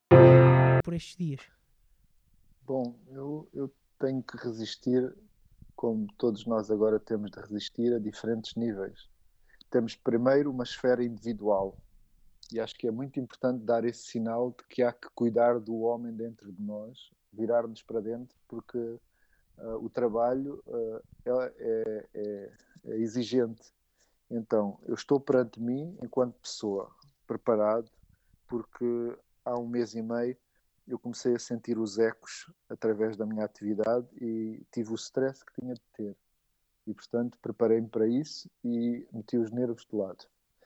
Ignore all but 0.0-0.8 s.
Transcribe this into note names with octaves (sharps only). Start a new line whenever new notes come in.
F2 C3 F3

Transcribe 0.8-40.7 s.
por estes dias? Bom, eu, eu tenho que resistir, como todos nós agora temos de resistir, a diferentes níveis. Temos primeiro uma esfera individual, e acho que é muito importante dar esse sinal de que há que cuidar do homem dentro de nós, virar-nos para dentro, porque uh, o trabalho uh, é, é, é exigente. Então, eu estou perante mim enquanto pessoa, preparado, porque há um mês e meio eu comecei a sentir os ecos através da minha atividade e tive o stress que tinha de ter. E, portanto, preparei-me para isso e meti os nervos de lado.